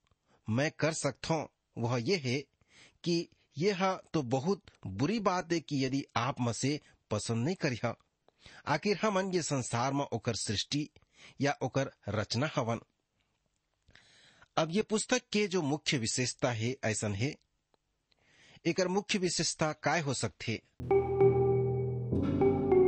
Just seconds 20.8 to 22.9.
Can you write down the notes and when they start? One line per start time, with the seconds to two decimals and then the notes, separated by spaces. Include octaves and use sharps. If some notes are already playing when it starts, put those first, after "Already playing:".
Already playing: E1 E2 B2
20.91 G4
21.21 E1 E2 B2 G4
22.12 G1 F#2 D3 G3
22.41 G4
22.72 F#4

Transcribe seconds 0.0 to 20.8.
मैं कर सकता हूँ वह ये है कि यह तो बहुत बुरी बात है कि यदि आप मसे पसंद नहीं करिह आखिर हमन ये संसार में ओकर सृष्टि या ओकर रचना हवन अब ये पुस्तक के जो मुख्य विशेषता है, ऐसन है। एक मुख्य विशेषता काय हो सकते,